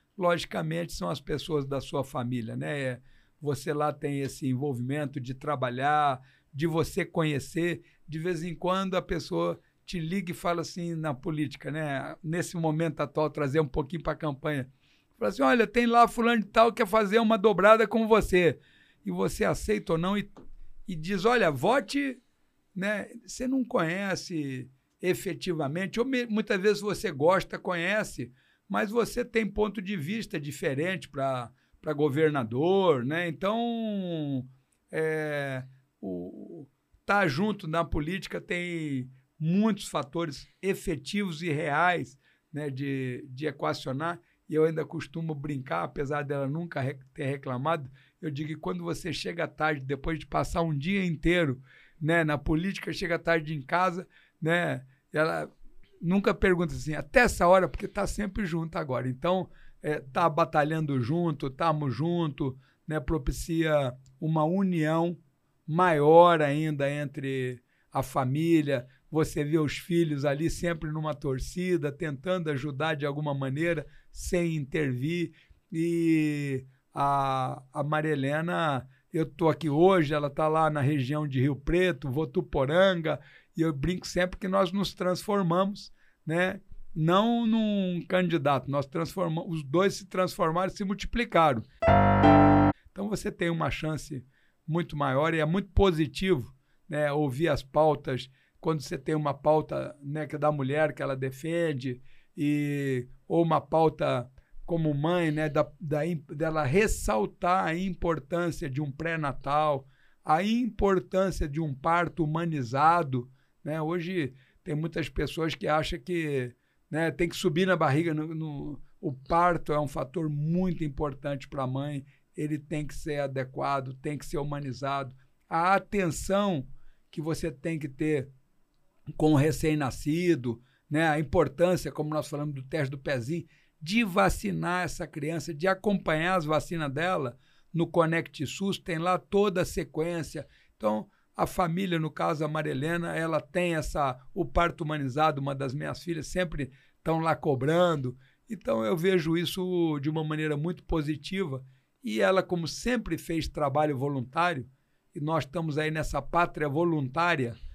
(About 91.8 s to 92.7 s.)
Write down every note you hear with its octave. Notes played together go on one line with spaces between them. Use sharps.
E5
G1 F5
D3 E5 G5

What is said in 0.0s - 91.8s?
logicamente, são as pessoas da sua família, né? Você lá tem esse envolvimento de trabalhar, de você conhecer, de vez em quando a pessoa te liga e fala assim na política, né? Nesse momento atual, trazer um pouquinho para a campanha. Fala assim: olha, tem lá fulano de tal que quer fazer uma dobrada com você. E você aceita ou não e, e diz: olha, vote, né? Você não conhece efetivamente, ou me- muitas vezes você gosta, conhece, mas você tem ponto de vista diferente para governador, né? Então, é, o, tá junto na política tem muitos fatores efetivos e reais né, de, de equacionar. E eu ainda costumo brincar, apesar dela nunca re- ter reclamado, eu digo que quando você chega tarde, depois de passar um dia inteiro né, na política, chega tarde em casa, né, ela nunca pergunta assim, até essa hora, porque está sempre junto agora. Então, está batalhando junto, estamos junto, né, propicia uma união maior ainda entre a família. Você vê os filhos ali sempre numa torcida, tentando ajudar de alguma maneira, sem intervir. E a, a Maria Helena, eu estou aqui hoje, ela está lá na região de Rio Preto, Votuporanga, e eu brinco sempre que nós nos transformamos, né? não num candidato, nós transformamos, os dois se transformaram se multiplicaram.